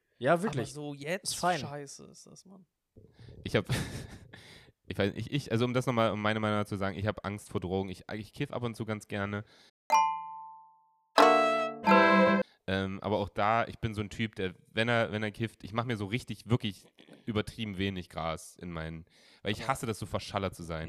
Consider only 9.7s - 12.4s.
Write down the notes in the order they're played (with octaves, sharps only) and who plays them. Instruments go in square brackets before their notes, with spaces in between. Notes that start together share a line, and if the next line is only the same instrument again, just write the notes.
[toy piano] F#5 A5 C6
[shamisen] D3 A#3 F#4 [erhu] E5
[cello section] G3 C5 [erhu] E4 [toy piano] B4 F#5 A5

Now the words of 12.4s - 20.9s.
Ähm, aber auch da, ich bin so ein Typ, der, wenn er, wenn er kifft, ich mache mir so richtig, wirklich übertrieben wenig Gras in meinen, weil ich hasse das so verschallert zu sein.